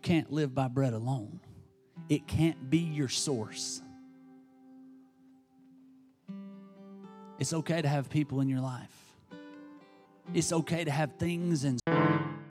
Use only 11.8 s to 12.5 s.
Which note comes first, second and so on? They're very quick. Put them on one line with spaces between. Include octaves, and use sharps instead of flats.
E3 D3 G#2